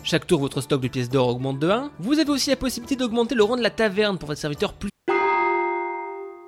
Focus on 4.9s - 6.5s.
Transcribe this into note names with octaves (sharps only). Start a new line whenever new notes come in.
F4 G4 G5 A#5 D#6 C7